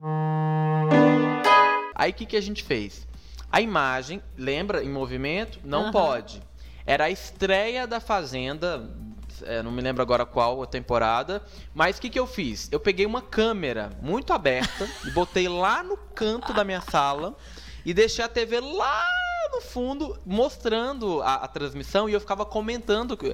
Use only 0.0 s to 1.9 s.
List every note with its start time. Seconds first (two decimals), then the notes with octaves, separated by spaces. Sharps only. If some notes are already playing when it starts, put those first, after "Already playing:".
0.01 D#3
0.91 B3 D4
1.44 G#4 B4 D#5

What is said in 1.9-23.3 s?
Aí o que, que a gente fez? A imagem, lembra, em movimento? Não Aham. pode. Era a estreia da Fazenda, é, não me lembro agora qual a temporada, mas o que, que eu fiz? Eu peguei uma câmera muito aberta e botei lá no canto da minha sala e deixei a TV lá no fundo mostrando a, a transmissão e eu ficava comentando.